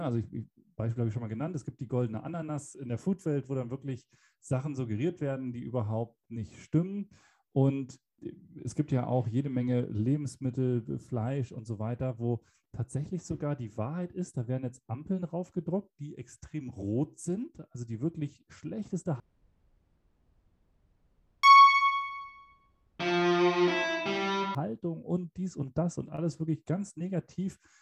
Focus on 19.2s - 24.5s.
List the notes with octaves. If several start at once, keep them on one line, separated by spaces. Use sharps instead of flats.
C#6
F3
E4
G3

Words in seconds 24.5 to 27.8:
Haltung und dies und das und alles wirklich ganz negativ